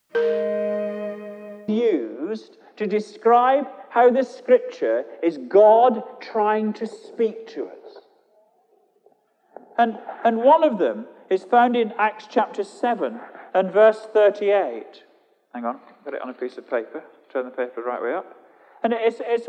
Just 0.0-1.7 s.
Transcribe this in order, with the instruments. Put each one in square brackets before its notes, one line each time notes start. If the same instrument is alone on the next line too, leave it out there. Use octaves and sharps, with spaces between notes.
[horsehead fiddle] G#3 D#5 [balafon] A#4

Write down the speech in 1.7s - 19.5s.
used to describe how the scripture is God trying to speak to us. And, and one of them is found in Acts chapter 7 and verse 38. Hang on, got it on a piece of paper. Turn the paper the right way up. And it's, it's